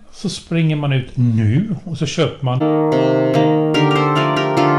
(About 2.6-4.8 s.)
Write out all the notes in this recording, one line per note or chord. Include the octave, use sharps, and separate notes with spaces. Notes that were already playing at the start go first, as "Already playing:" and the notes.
Already playing: D#3 A#3 A4
C3
D#3 A#3
D3 G4 A#4
A4 A#4 C5
F3 A3 A#4 D5
G4 A#4
D3 F4 A4